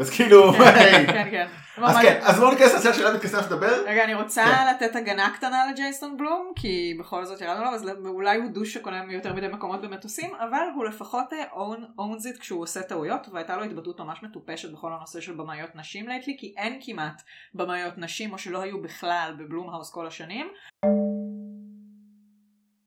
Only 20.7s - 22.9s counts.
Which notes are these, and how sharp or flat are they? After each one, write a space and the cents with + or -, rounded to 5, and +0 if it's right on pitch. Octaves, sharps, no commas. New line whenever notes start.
G#3 +0 A4 +0 D5 +25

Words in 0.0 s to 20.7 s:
אז כאילו, היי. כן, כן. אז כן, אז בואו ניכנס לסרט שלנו מתכנסים לדבר. רגע, אני רוצה כן. לתת הגנה קטנה לג'ייסון בלום, כי בכל זאת ירדנו לו, אז אולי הוא douche שקונה מיותר מדי מקומות במטוסים, אבל הוא לפחות אה, own- owns it כשהוא עושה טעויות, והייתה לו התבטאות ממש מטופשת בכל הנושא של במאיות נשים lately, כי אין כמעט במאיות נשים, או שלא היו בכלל בבלומהאוס כל השנים,